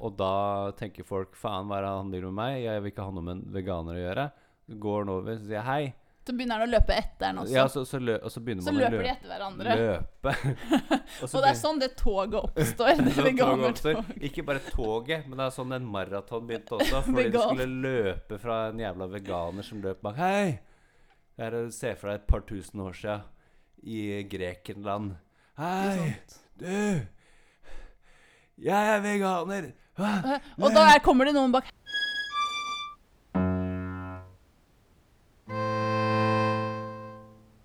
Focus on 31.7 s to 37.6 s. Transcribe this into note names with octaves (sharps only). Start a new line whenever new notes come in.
G#6
D6
F#2
A2 C5